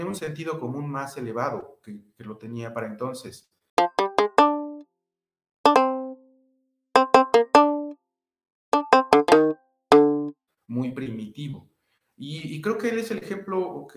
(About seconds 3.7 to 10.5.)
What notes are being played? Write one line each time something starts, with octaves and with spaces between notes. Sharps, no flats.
F3
G3
G#3
D4
D4
C4
C4
C4
A#3
D4
D4
C4
D3
F3
D#3
D3